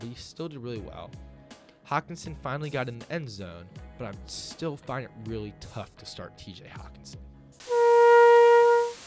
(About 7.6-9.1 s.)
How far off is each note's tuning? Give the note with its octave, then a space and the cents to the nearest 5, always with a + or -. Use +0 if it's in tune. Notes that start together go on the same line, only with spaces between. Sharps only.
A#4 +25